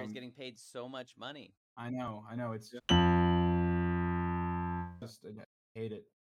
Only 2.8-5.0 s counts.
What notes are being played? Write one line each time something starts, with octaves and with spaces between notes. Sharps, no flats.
F2 F#7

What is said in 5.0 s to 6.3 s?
just I hate it.